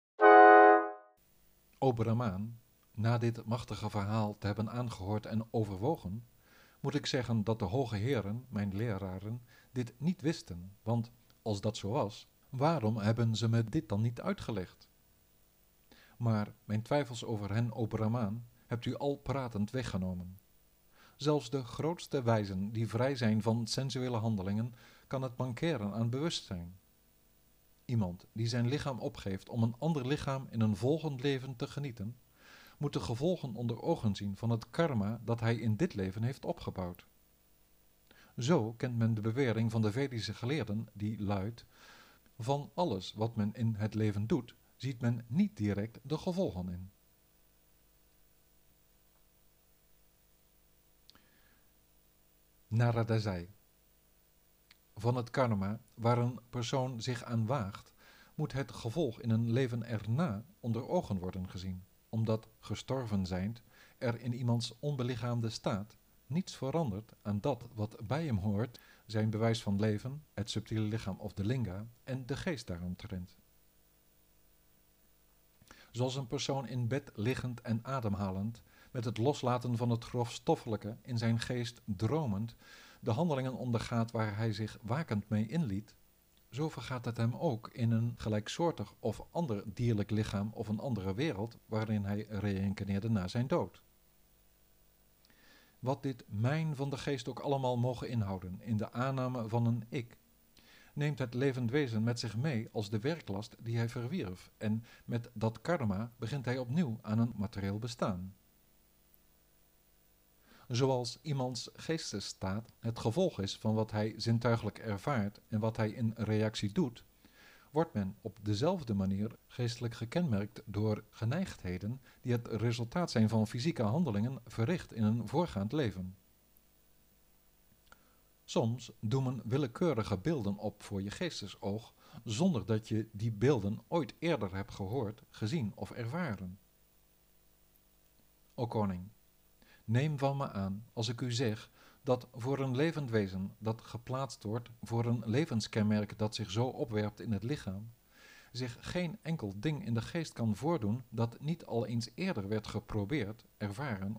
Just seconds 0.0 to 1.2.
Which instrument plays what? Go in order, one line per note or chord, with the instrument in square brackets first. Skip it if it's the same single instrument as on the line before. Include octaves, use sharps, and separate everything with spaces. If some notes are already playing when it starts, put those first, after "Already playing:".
[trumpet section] E4 G#4 C5 D#5 F#5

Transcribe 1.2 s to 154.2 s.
O Brahmaan, na dit machtige verhaal te hebben aangehoord en overwogen, moet ik zeggen dat de hoge heren, mijn leraren, dit niet wisten, want als dat zo was, waarom hebben ze me dit dan niet uitgelegd? Maar mijn twijfels over hen, o Brahmaan, hebt u al pratend weggenomen. Zelfs de grootste wijzen die vrij zijn van sensuele handelingen, kan het mankeren aan bewustzijn. Iemand die zijn lichaam opgeeft om een ander lichaam in een volgend leven te genieten, moet de gevolgen onder ogen zien van het karma dat hij in dit leven heeft opgebouwd. Zo kent men de bewering van de Vedische geleerden, die luidt: Van alles wat men in het leven doet, ziet men niet direct de gevolgen in. Narada zei: Van het karma waar een persoon zich aan waagt, moet het gevolg in een leven erna onder ogen worden gezien omdat gestorven zijnd er in iemands onbelichaamde staat niets verandert aan dat wat bij hem hoort, zijn bewijs van leven, het subtiele lichaam of de linga, en de geest daaromtrent. Zoals een persoon in bed liggend en ademhalend, met het loslaten van het grofstoffelijke in zijn geest dromend, de handelingen ondergaat waar hij zich wakend mee inliet, zo vergaat het hem ook in een gelijksoortig of ander dierlijk lichaam of een andere wereld waarin hij reïncarneerde na zijn dood. Wat dit mijn van de geest ook allemaal mogen inhouden in de aanname van een ik, neemt het levend wezen met zich mee als de werklast die hij verwierf en met dat karma begint hij opnieuw aan een materieel bestaan zoals iemands geestesstaat het gevolg is van wat hij zintuigelijk ervaart en wat hij in reactie doet, wordt men op dezelfde manier geestelijk gekenmerkt door geneigdheden die het resultaat zijn van fysieke handelingen verricht in een voorgaand leven. Soms doen men willekeurige beelden op voor je geestesoog, zonder dat je die beelden ooit eerder hebt gehoord, gezien of ervaren. O koning, Neem van me aan als ik u zeg dat voor een levend wezen dat geplaatst wordt voor een levenskenmerk dat zich zo opwerpt in het lichaam, zich geen enkel ding in de geest kan voordoen dat niet al eens eerder werd geprobeerd, ervaren